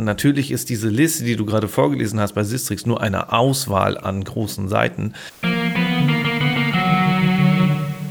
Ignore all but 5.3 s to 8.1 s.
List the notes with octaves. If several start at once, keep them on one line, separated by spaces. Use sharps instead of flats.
F3 A#3
F3 B3
D3
D#3 A#3
A#3
D3 B3
A#3
F3 F#3
D#3
D#3
D#3
D3
D#3
D3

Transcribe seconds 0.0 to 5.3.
Natürlich ist diese Liste, die du gerade vorgelesen hast bei Sistrix, nur eine Auswahl an großen Seiten.